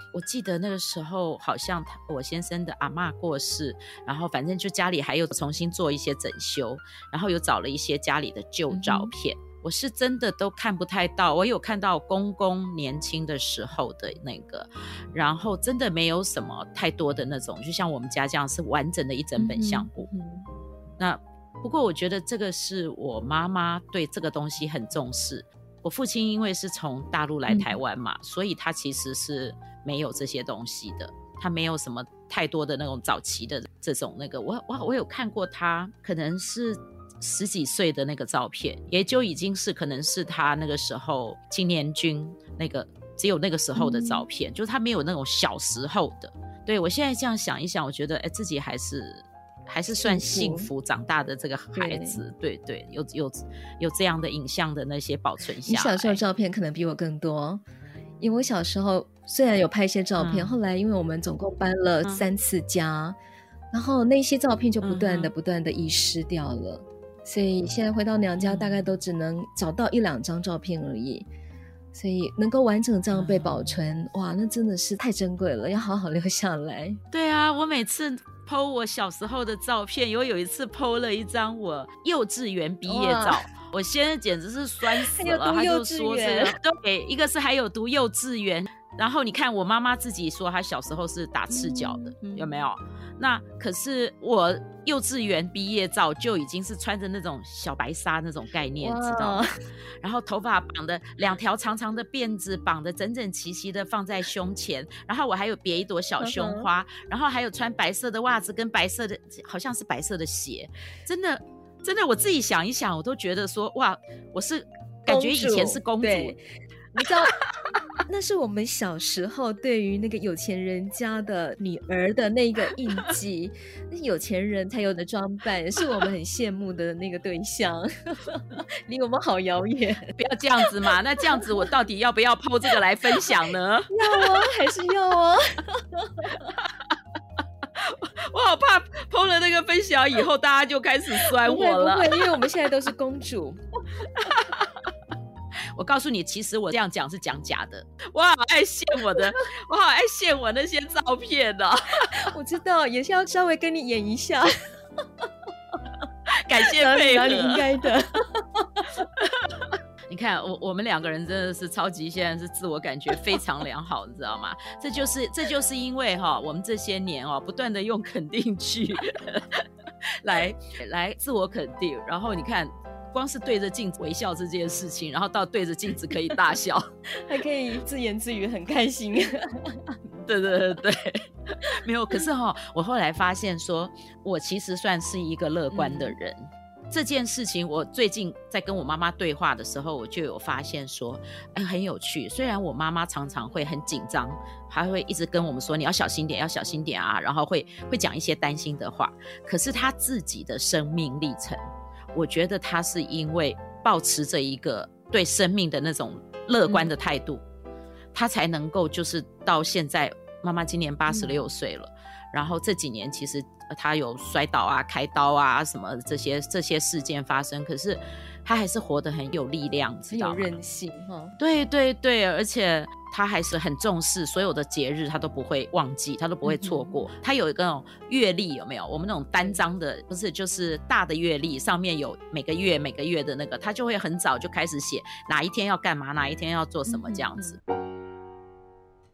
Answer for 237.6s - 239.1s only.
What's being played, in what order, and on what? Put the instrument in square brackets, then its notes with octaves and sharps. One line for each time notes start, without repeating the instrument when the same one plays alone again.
[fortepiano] F#2 A#4 F#5 G5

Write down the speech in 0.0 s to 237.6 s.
我记得那个时候好像他我先生的阿嬷过世，然后反正就家里还有重新做一些整修，然后又找了一些家里的旧照片。嗯、我是真的都看不太到，我有看到公公年轻的时候的那个，然后真的没有什么太多的那种，就像我们家这样是完整的一整本相簿。嗯嗯、那不过我觉得这个是我妈妈对这个东西很重视。我父亲因为是从大陆来台湾嘛，嗯、所以他其实是没有这些东西的，他没有什么太多的那种早期的这种那个。我我我有看过他可能是十几岁的那个照片，也就已经是可能是他那个时候青年军那个只有那个时候的照片，嗯、就是他没有那种小时候的。对，我现在这样想一想，我觉得哎，自己还是。还是算幸福长大的这个孩子，对对，对，有有有这样的影像的那些保存下来。你小时候照片可能比我更多，因为我小时候虽然有拍一些照片，嗯、后来因为我们总共搬了三次家，嗯、然后那些照片就不断的不断的遗失掉了，嗯、所以现在回到娘家，大概都只能找到一两张照片而已。所以能够完整这样被保存，嗯、哇，那真的是太珍贵了，要好好留下来。对啊，我每次。po 我小时候的照片，有有一次 po 了一张我幼稚园毕业照，哇 我现在简直是酸死了。他就说是，对，一个是还有读幼稚园。然后你看，我妈妈自己说，她小时候是打赤脚的，嗯、有没有？那可是我幼稚园毕业照就已经是穿着那种小白纱那种概念，知道吗？然后头发绑的两条长长的辫子，绑的整整齐齐的放在胸前。然后我还有别一朵小胸花，嗯、然后还有穿白色的袜子跟白色的，好像是白色的鞋。真的，真的，我自己想一想，我都觉得说，哇，我是感觉以前是公主。你知道，那是我们小时候对于那个有钱人家的女儿的那个印记，那有钱人才有的装扮，是我们很羡慕的那个对象，离我们好遥远。不要这样子嘛，那这样子我到底要不要 po 这个来分享呢？要啊，还是要啊？我好怕 po 了那个分享以后，大家就开始酸我了。不会，因为我们现在都是公主。我告诉你，其实我这样讲是讲假的。我好爱现我的，我好爱现我那些照片的。我知道，也是要稍微跟你演一下。感谢配合，你应该的。你看，我我们两个人真的是超级，现在是自我感觉非常良好，你知道吗？这就是这就是因为哈，我们这些年哦，不断的用肯定句来来自我肯定，然后你看。光是对着镜子微笑这件事情，然后到对着镜子可以大笑，还可以自言自语，很开心。对对对对，没有。可是哈、哦，我后来发现说，我其实算是一个乐观的人。嗯、这件事情，我最近在跟我妈妈对话的时候，我就有发现说，哎，很有趣。虽然我妈妈常常会很紧张，还会一直跟我们说你要小心点，要小心点啊，然后会会讲一些担心的话。可是她自己的生命历程。我觉得她是因为保持着一个对生命的那种乐观的态度，嗯、他才能够就是到现在，妈妈今年八十六岁了，然后这几年其实他有摔倒啊、开刀啊什么这些这些事件发生，可是他还是活得很有力量，知道吗？很有韧性哈。对对对，而且。他还是很重视所有的节日，他都不会忘记，他都不会错过。他有一个那种月历，有没有？我们那种单张的，不是就是大的月历，上面有每个月每个月的那个，他就会很早就开始写哪一天要干嘛，哪一天要做什么这样子。